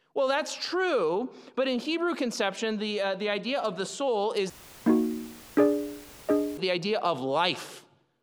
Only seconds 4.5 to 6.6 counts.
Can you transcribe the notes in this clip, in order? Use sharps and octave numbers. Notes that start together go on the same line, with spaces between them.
A#3 D#4 F#4
D4 G#4 D5
D4 G#4 D#5